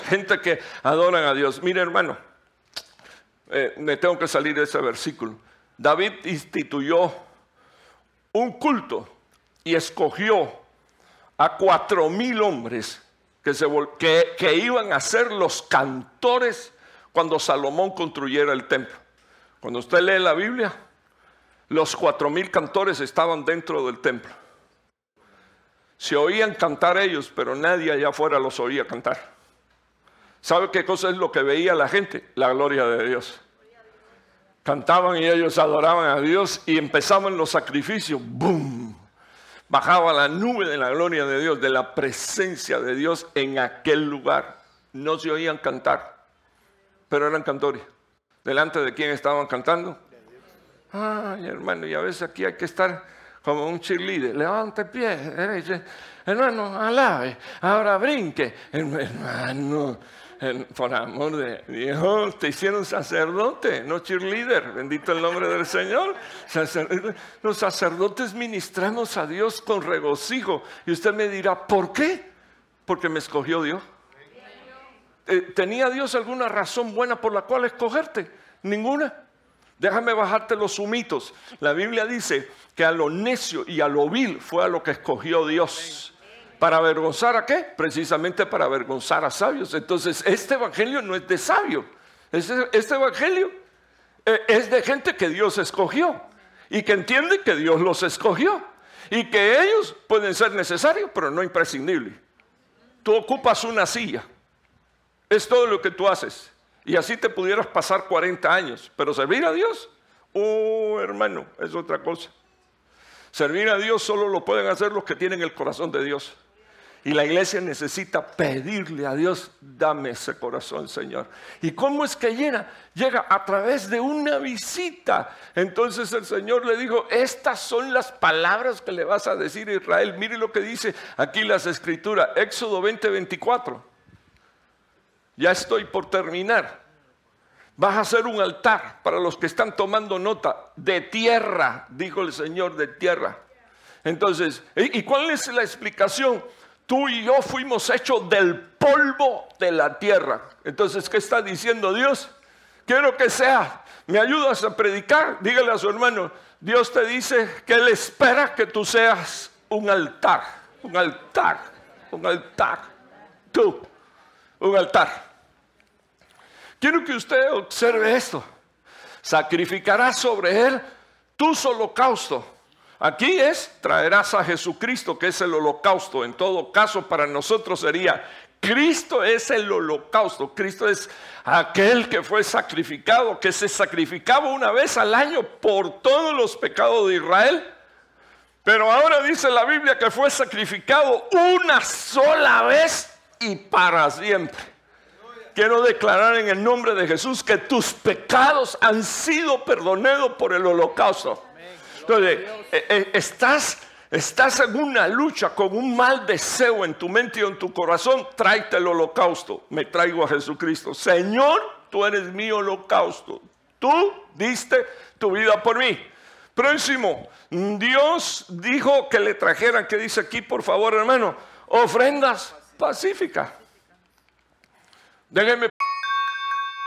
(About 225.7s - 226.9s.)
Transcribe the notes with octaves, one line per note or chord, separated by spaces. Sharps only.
C#6 C#7
G6
G6
G6